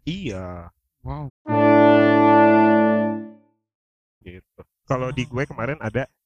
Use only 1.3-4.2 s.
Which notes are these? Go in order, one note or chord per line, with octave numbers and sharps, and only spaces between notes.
A2 D4